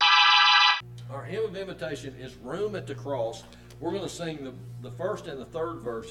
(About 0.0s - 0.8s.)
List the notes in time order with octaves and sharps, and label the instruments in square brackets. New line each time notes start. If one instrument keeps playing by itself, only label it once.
[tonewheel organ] G#5 B5 D6 E6 G6